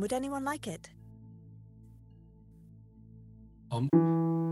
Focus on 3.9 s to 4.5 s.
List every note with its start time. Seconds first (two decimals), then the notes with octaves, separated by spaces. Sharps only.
3.93 E3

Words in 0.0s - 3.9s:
Would anyone like it? I'm